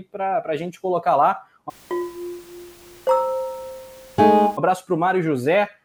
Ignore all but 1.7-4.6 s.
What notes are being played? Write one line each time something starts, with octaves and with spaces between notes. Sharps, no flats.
F4
C5 A#5 E6
G#3 A3 D#4 G#5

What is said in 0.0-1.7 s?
para a gente colocar lá. Um